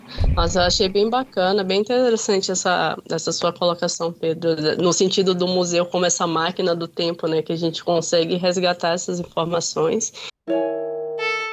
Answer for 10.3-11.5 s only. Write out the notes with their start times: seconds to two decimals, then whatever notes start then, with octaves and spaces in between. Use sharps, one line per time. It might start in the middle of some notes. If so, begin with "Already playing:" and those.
10.47 D#3 E4 C#5 G#5
11.18 A4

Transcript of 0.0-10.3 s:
Mas eu achei bem bacana, bem interessante essa, essa sua colocação, Pedro, no sentido do museu como essa máquina do tempo, né, que a gente consegue resgatar essas informações